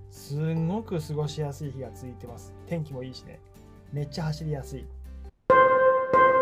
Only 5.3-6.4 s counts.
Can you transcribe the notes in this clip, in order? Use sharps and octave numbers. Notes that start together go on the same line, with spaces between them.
C5
C5